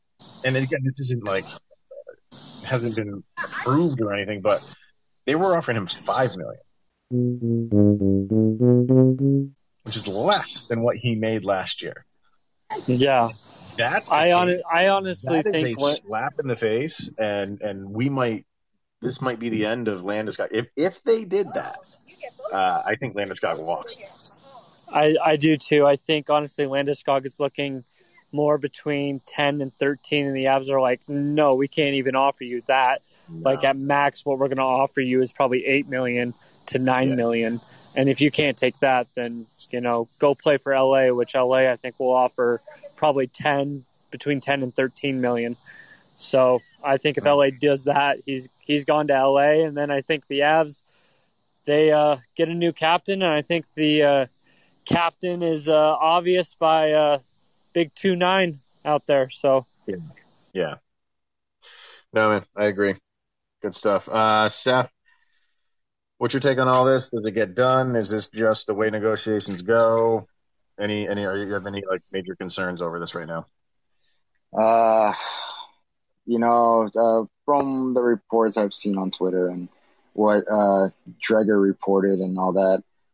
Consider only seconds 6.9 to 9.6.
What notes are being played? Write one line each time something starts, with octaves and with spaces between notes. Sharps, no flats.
B2
A#2
G#2
G2
A2
B2
C3
C#3